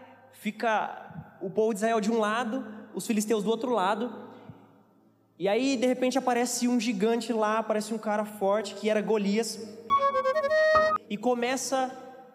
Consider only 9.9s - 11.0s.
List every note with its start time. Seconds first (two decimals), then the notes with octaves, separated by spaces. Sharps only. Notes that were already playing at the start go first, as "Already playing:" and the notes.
Already playing: C#6
9.99 C#5
10.13 C5
10.24 C5
10.34 D#5
10.42 C#5
10.49 D#5
10.75 D#6